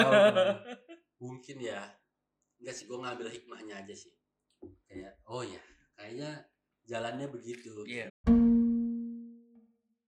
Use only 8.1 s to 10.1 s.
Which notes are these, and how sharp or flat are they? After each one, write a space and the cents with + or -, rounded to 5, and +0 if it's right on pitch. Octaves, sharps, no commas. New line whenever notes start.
A#3 +5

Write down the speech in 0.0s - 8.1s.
Nggak tahu ke mana. mungkin ya enggak sih gue ngambil hikmahnya aja sih kayak oh ya kayaknya jalannya begitu Iya